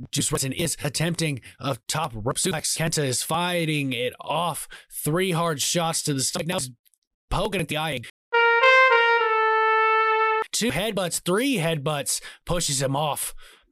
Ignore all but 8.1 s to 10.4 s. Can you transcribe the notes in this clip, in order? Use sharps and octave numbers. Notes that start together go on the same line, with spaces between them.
A#4
C5
A#4
A4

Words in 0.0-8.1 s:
Juice Robinson is attempting a top rope suplex. Kenta is fighting it off. Three hard shots to the stomach. Now poking at the eye.